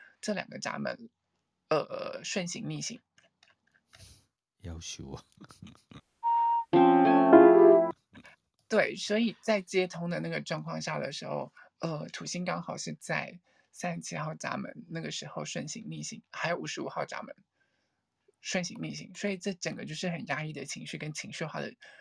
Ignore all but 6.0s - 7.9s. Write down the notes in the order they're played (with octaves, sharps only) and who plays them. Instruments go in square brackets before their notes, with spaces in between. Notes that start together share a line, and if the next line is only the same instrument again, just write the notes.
[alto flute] A#5
[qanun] F3 C4 [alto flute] C#4
[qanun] A3 G#5
[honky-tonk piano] E4 [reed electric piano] F4 G#4
[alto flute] G4